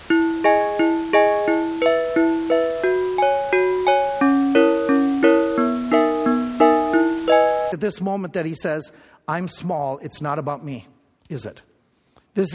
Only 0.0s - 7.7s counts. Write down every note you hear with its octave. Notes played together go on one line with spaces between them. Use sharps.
E4
G#4 D#5 G#5
E4
G#4 D#5 G#5
E4
B4 E5
E4
B4 E5
F#4
C#5 G#5
F#4
C#5 G#5
C#4
E4 A#4 C#5
C#4
E4 A#4 C#5
B3
D#4 A#4 E5 G#5
B3
D#4 A#4 E5 G#5
E4
B4 D#5 G#5